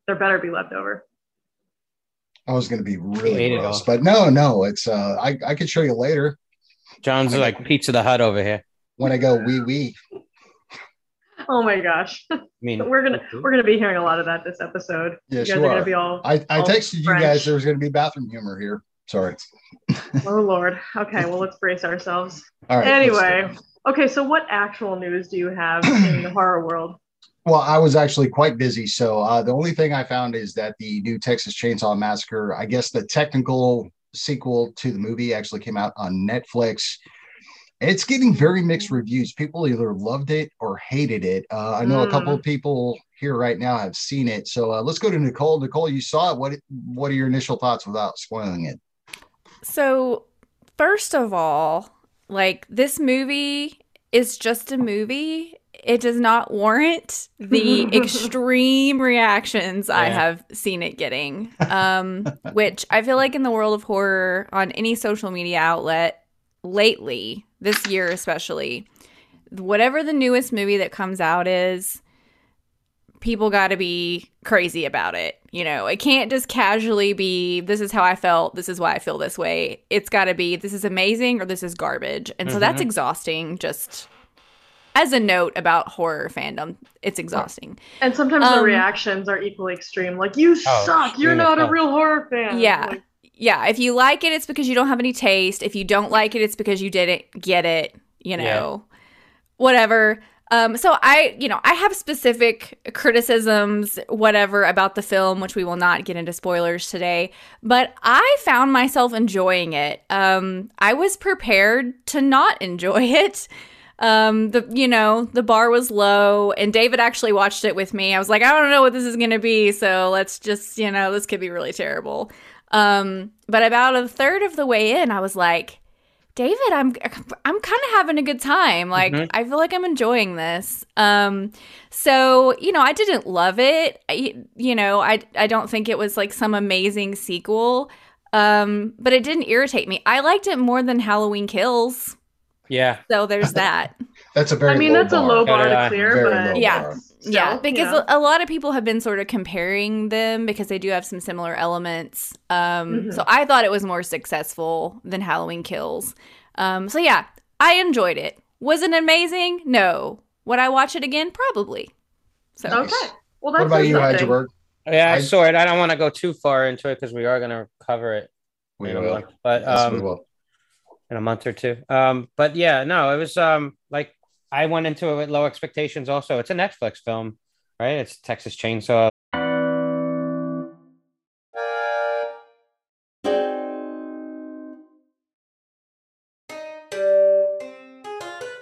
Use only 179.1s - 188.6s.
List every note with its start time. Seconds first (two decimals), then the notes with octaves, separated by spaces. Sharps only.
179.34 E3 C4 D5 F#5 B5
181.55 A#4 D5 F5 G5 G#5
183.24 C4 D#4 F#4 G#4 D5 G5
186.50 D#4
186.92 G3
187.60 C4
188.04 G#4
188.21 F4
188.41 B4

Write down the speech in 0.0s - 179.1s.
There better be leftover. I was going to be really Ate gross, but no, no. It's uh, I I could show you later John's like Pizza the Hut over here. when I go wee wee. Oh my gosh, I mean, we're gonna we're gonna be hearing a lot of that this episode. Yes, you guys you are gonna be all. I I all texted you guys there was going to be bathroom humor here. Sorry. Oh lord. Okay, well let's brace ourselves. All right. let's. Anyway, okay. So what actual news do you have in the horror world? Well, I was actually quite busy, so uh, the only thing I found is that the new Texas Chainsaw Massacre, I guess the technical sequel to the movie, actually came out on Netflix. It's getting very mixed reviews. People either loved it or hated it. Uh, I know a couple of people here right now have seen it. So uh, let's go to Nichole. Nichole, you saw it. What What are your initial thoughts without spoiling it? So, first of all, like this movie is just a movie. It does not warrant the extreme reactions I have seen it getting. Um, which I feel like in the world of horror on any social media outlet lately, this year especially, whatever the newest movie that comes out is, people got to be crazy about it. You know, it can't just casually be, this is how I felt, this is why I feel this way. It's got to be, this is amazing or this is garbage. And so that's Mhm. exhausting, just as a note about horror fandom. It's exhausting. And sometimes the Um, reactions are equally extreme. Like you Oh, suck. You're not a real horror fan. Yeah. Like, Yeah, if you like it, it's because you don't have any taste. If you don't like it, it's because you didn't get it, you know, whatever. Um, so I, you know, I have specific criticisms, whatever, about the film, which we will not get into spoilers today. But I found myself enjoying it. Um, I was prepared to not enjoy it. Um, the you know the bar was low, and David actually watched it with me. I was like, I don't know what this is gonna be, so let's just you know this could be really terrible. Um, but about a third of the way in, I was like, David, I'm I'm kind of having a good time. Like Mhm. I feel like I'm enjoying this. Um, so you know, I didn't love it. I, you know, I I don't think it was like some amazing sequel. Um, but it didn't irritate me. I liked it more than Halloween Kills. yeah. So there's that. That's a very. I mean, low that's a low bar to clear, Very but Yeah. bar. Still, yeah, you because know. a, a lot of people have been sort of comparing them because they do have some similar elements. Um, Mhm. So I thought it was more successful than Halloween Kills. Um, so yeah, I enjoyed it. Was it amazing? No. Would I watch it again? Probably. So Nice. okay. Well, What that's about you, something. Heidelberg? Yeah, I I- saw it. I don't want to go too far into it because we are going to cover it We will. month, but Yes, we um, will. in a month or two. Um, but yeah, no, it was um like I went into it with low expectations. Also, it's a Netflix film, right? It's Texas Chainsaw.